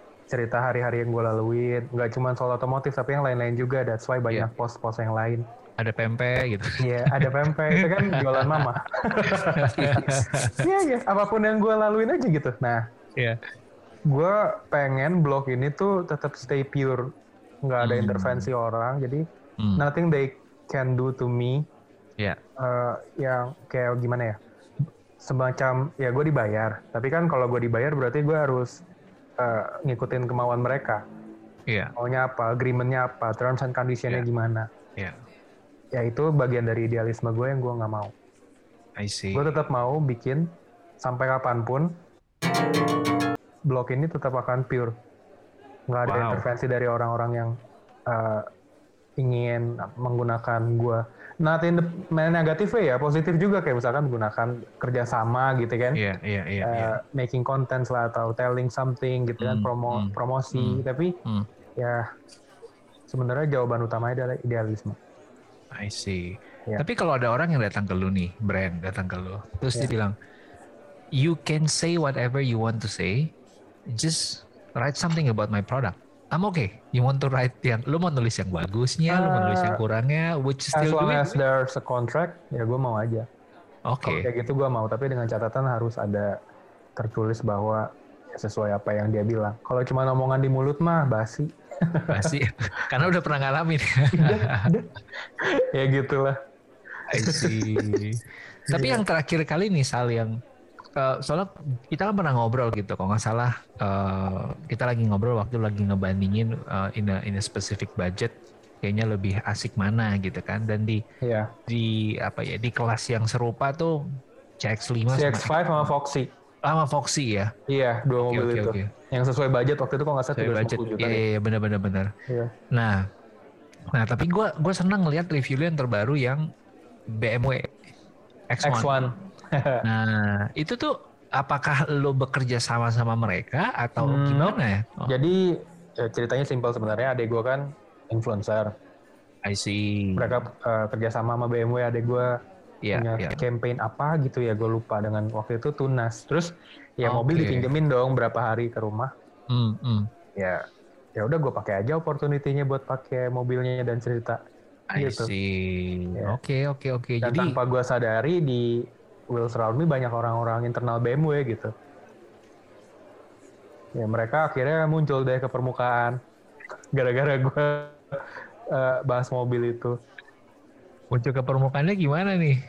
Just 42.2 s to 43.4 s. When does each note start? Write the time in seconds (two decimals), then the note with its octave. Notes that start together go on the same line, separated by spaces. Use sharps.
42.42 E2 C3 F3 B3 C4 A#5
42.54 D3 E3 F#3 C4 G4 A#4
42.74 G#2 B2 D#3 F3 G3 C6
42.88 D4 F#4
43.05 G2 B2 A#3 F#5
43.20 A4 F5 G#5